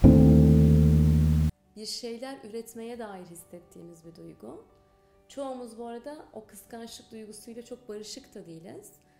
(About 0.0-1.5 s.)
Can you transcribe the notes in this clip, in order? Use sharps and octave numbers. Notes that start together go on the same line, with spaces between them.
D#2 A2 D3 C4